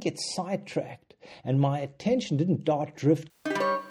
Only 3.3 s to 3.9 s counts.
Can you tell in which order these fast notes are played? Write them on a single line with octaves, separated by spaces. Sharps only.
D#4 G4 G3 C#5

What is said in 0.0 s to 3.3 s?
get sidetracked, and my attention didn't dart drift,